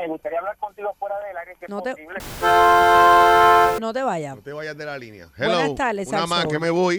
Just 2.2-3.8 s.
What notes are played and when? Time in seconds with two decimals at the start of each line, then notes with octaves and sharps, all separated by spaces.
2.42 F4 A4 C5